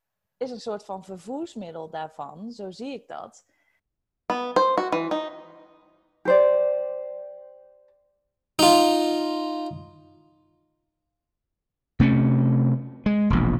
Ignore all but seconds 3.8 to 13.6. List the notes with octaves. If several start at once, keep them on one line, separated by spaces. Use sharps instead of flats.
B3
C5
F#4
E3
D#4
G4 C5 D5
D#4 F4
C3 A3 C#4
G#3
E1 A#1